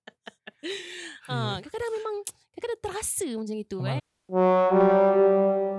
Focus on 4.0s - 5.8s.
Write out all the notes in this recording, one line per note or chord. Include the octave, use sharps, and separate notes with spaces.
F#3
G3
G3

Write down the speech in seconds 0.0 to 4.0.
Ha, kadang-kadang memang kadang-kadang terasa macam itu eh.